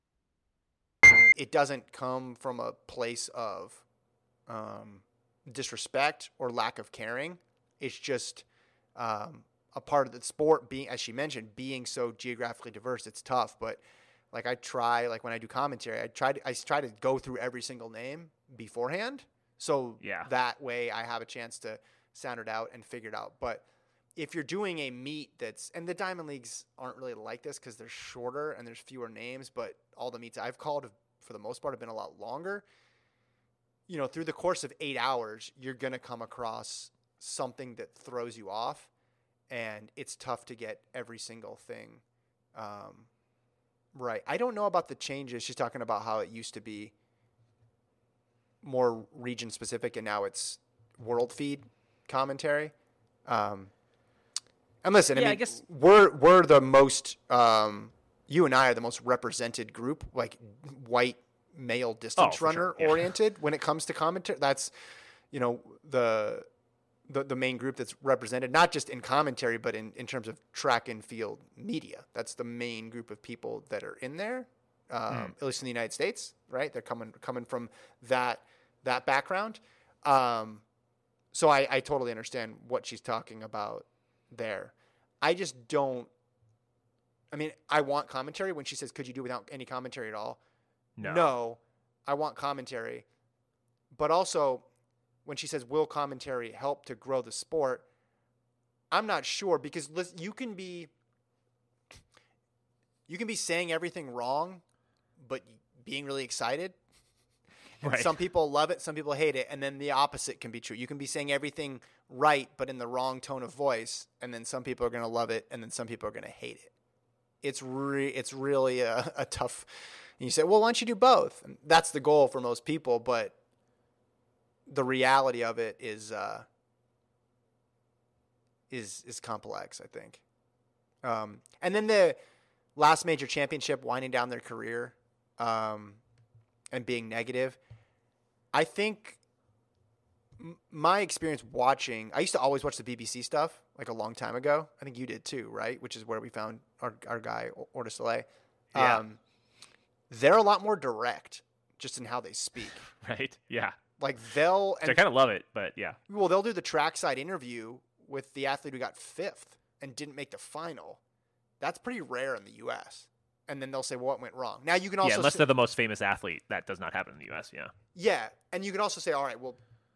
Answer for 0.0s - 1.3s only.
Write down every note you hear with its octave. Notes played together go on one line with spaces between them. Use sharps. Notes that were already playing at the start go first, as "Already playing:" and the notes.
C7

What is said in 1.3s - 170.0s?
It doesn't come from a place of um, disrespect or lack of caring. It's just um, a part of the sport. Being, as she mentioned, being so geographically diverse, it's tough. But like I try, like when I do commentary, I try. To, I try to go through every single name beforehand, so Yeah. that way I have a chance to sound it out and figure it out. But if you're doing a meet that's and the diamond leagues aren't really like this because they're shorter and there's fewer names but all the meets i've called have, for the most part have been a lot longer you know through the course of eight hours you're going to come across something that throws you off and it's tough to get every single thing um, right i don't know about the changes she's talking about how it used to be more region specific and now it's world feed commentary um, and listen, I Yeah, I mean, guess- we're we're the most um, you and I are the most represented group, like white male distance Oh, runner sure, yeah. oriented when it comes to commentary. That's you know the, the the main group that's represented, not just in commentary, but in, in terms of track and field media. That's the main group of people that are in there, um, at least in the United States, right? They're coming coming from that that background. Um, so I, I totally understand what she's talking about there. I just don't. I mean, I want commentary when she says, "Could you do without any commentary at all?" No, no. I want commentary, but also when she says, "Will commentary help to grow the sport?" I'm not sure because listen, you can be you can be saying everything wrong, but being really excited. And Right. Some people love it, some people hate it, and then the opposite can be true. You can be saying everything right, but in the wrong tone of voice, and then some people are going to love it, and then some people are going to hate it. It's re- it's really a, a tough. And you say, well, why don't you do both? And that's the goal for most people, but the reality of it is uh, is is complex. I think. Um, and then the last major championship, winding down their career, um, and being negative. I think m- my experience watching, I used to always watch the BBC stuff like a long time ago. I think you did too, right? Which is where we found our, our guy, Ortis Soleil. Yeah. Um, they're a lot more direct just in how they speak. Right? Yeah. Like they'll, So I kind of love it, but yeah. well, they'll do the trackside interview with the athlete who got fifth and didn't make the final. That's pretty rare in the U.S. And then they'll say, well, what went wrong? Now you can also yeah, unless say- they're the most famous athlete, that does not happen in the U.S. Yeah. Yeah, and you can also say, all right, well,